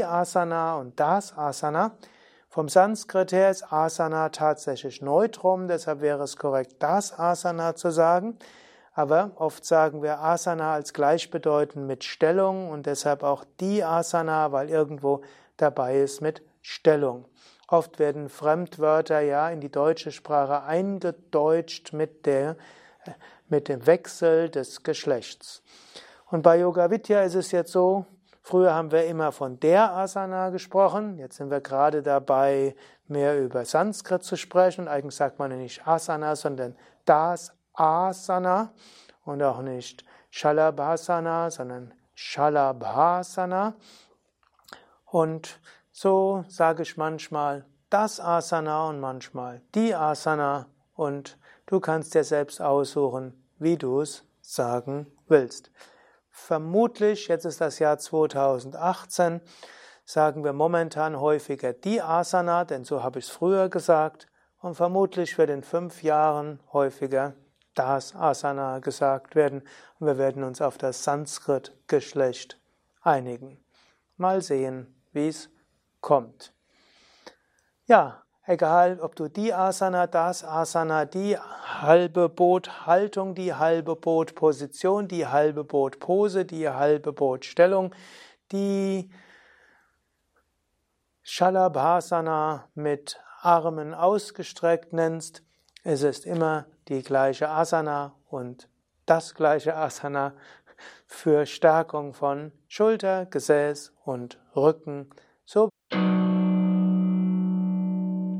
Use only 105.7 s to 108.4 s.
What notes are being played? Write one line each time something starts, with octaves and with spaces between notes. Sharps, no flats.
F#3 D4 D#4 F#4 B4 C5